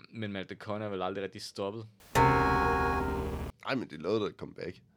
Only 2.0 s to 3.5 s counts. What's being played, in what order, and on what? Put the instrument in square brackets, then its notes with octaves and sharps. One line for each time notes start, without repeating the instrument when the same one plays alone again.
[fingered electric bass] E1 C#2 C#4 [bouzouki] C3 [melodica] F#4 G#5 [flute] A#4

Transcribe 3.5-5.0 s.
Nej, men det lavede da et comeback.